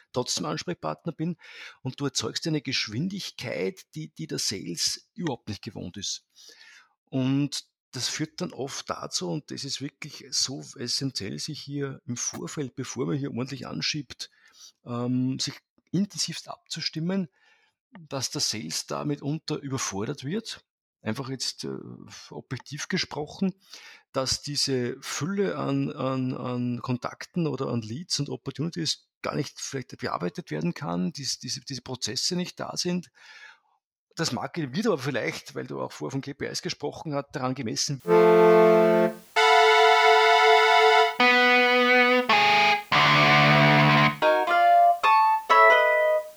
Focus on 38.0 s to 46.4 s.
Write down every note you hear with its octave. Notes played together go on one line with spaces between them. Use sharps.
F3 A3
A4 F5 F#5 B5
B3
A3 G#4
D2 D3
D#4 F#4 A#4 G#5
F4 D5 F5
A5 C#6 D#6
A4 C#5 E5 B5
B4 D#5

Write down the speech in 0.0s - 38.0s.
trotzdem Ansprechpartner bin. Und du erzeugst eine Geschwindigkeit, die, die der Sales überhaupt nicht gewohnt ist. Und das führt dann oft dazu, und das ist wirklich so essentiell, sich hier im Vorfeld, bevor man hier ordentlich anschiebt, ähm, sich intensivst abzustimmen, dass der Sales da mitunter überfordert wird. Einfach jetzt äh, objektiv gesprochen, dass diese Fülle an, an, an Kontakten oder an Leads und Opportunities gar nicht vielleicht bearbeitet werden kann, diese, diese, diese Prozesse nicht da sind das Marketing wird aber vielleicht, weil du auch vorher von KPIs gesprochen hast, daran gemessen,